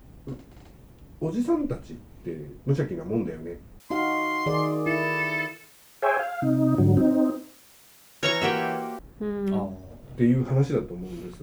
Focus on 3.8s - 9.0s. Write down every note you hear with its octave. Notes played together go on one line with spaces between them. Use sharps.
D#4 F#4 F5 C6
D#3 G#4 D5
E4 A4
G#4 C5 C#5 E5 G5 G#5
F5
C3 D#4
G#2 D3 F#3
C4 D#4
E3 C#4 C#5 A#5 C#6
A#3 F#4 G4 C5 E5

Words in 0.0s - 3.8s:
うおじさんたちって無邪気なもんだよね。